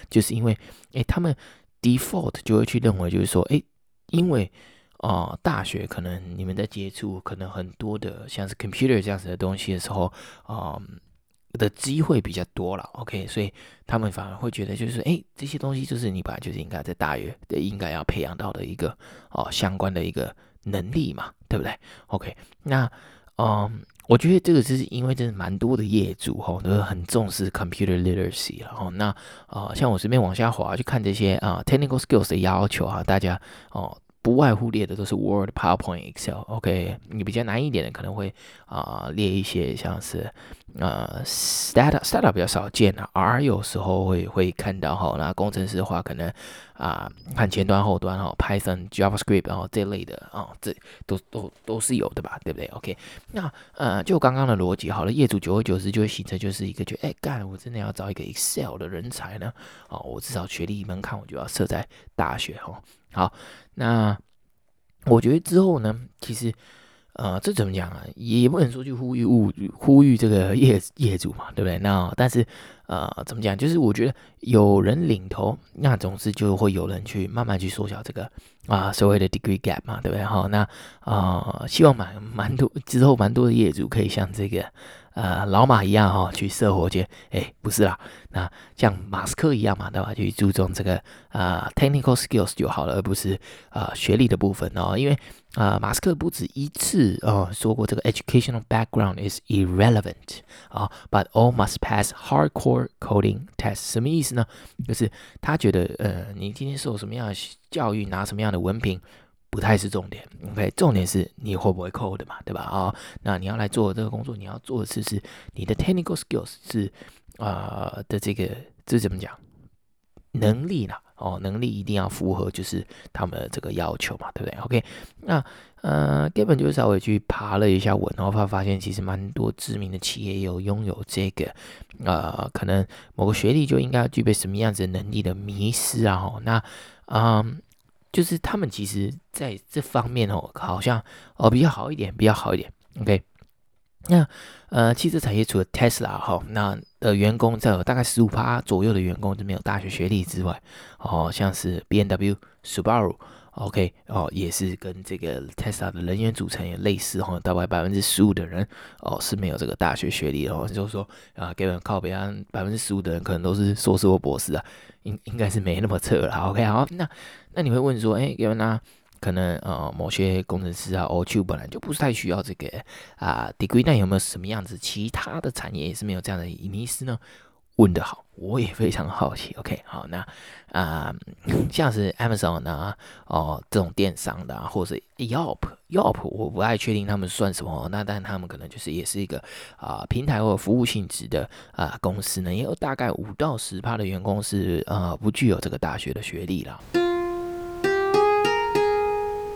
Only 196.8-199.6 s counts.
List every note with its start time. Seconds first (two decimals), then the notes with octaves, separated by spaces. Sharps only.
196.94 F4
197.84 G4
198.14 G#4
198.45 A#4
198.75 G#4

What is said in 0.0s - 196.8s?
就是因为，哎，他们 default 就会去认为，就是说，哎，因为。哦，大学可能你们在接触可能很多的像是 computer 这样子的东西的时候，啊、嗯、的机会比较多了。OK，所以 他们反而会觉得就是，哎，这些东西就是你本来就是应该在大学的应该要培养到的一个哦相关的一个能力嘛，对不对？OK，那 嗯，我觉得这个是因为真的蛮多的业主哈都很重视 computer literacy 然后那 啊、像我随便往下滑去看这些啊 technical skills 的要求啊，大家 哦。不外乎列的都是 Word、PowerPoint、Excel。OK，你比较难一点的可能会 啊、呃、列一些像是 呃 Stata Stata 比较少见啊，R 有时候会会看到哈。那工程师的话可能 啊、呃、看前端后端哈，Python、JavaScript 然后这类的啊、哦，这 都都都是有的吧，对不对？OK，那呃就刚刚的逻辑好了，业主久而久之就会形成就是一个就哎干，我真的要找一个 Excel 的人才呢？哦，我至少学历门槛我就要设在大学哈。好，那我觉得之后呢，其实，呃，这怎么讲啊？也不能说去呼吁物呼吁这个业业主嘛，对不对？那但是，呃，怎么讲？就是我觉得有人领头，那总是就会有人去慢慢去缩小这个 啊、呃、所谓的 degree gap 嘛，对不对？好，那啊、希望蛮蛮多之后蛮多的业主可以像这个。呃，老马一样哈、哦，去射火箭，哎，不是啦，那像马斯克一样嘛，对吧？去注重这个啊、technical skills 就好了，而不是 啊、学历的部分哦。因为 啊、马斯克不止一次哦说过，这个 educational background is irrelevant 啊、，but all must pass hardcore coding test。什么意思呢？就是他觉得，呃，你今天受什么样的教育，拿什么样的文凭。不太是重点，OK，重点是你会不会 code 嘛，对吧？啊、哦，那你要来做这个工作，你要做的是是 你的 technical skills 是 啊、的这个这怎么讲 能力啦，哦，能力一定要符合就是他们的这个要求嘛，对不对？OK，那呃根本就稍微去爬了一下文，然后发发现其实蛮多知名的企业有拥有这个呃可能某个学历就应该具备什么样子的能力的迷思啊，哦，那嗯。就是他们其实在这方面哦，好像哦比较好一点，比较好一点。OK，那 呃，汽车产业除了 Tesla 哈，那的员工在有大概十五趴左右的员工就没有大学学历之外，哦，像是 BMW、Subaru。OK，哦，也是跟这个 Tesla 的人员组成也类似哈，大概百分之十五的人 哦是没有这个大学学历的哦，就是说啊，给人靠北岸百分之十五的人可能都是硕士或博士啊，应应该是没那么扯了。OK，好，那 那你会问说，哎，给人呢？可能呃某些工程师啊，，O two 本来就不是太需要这个 啊 degree，那有没有什么样子其他的产业也是没有这样的迷思呢？问得好，我也非常好奇。OK，好，那 啊、像是 Amazon 啊，哦，这种电商的，或者 Yelp，Yelp，我不太确定他们算什么。那但他们可能就是也是一个啊、平台或服务性质的啊、公司呢，也有大概五到十趴的员工是呃不具有这个大学的学历了。